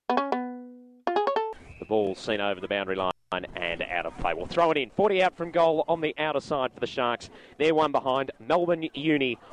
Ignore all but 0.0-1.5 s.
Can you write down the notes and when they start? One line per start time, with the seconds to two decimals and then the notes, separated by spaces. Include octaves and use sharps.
0.09 B3
0.17 C#4
0.32 B3
1.07 F4
1.16 G#4
1.27 C#5
1.36 A4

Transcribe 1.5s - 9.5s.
The ball seen over the boundary line and out of play. We'll throw it in. 40 out from goal on the outer side for the Sharks. They're one behind. Melbourne Uni,